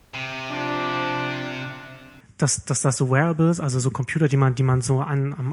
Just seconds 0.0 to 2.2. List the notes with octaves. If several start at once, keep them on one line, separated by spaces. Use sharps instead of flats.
C3
F3 D4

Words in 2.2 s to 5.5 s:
dass, dass das so Wearables, also so Computer, die man, die man so an, am,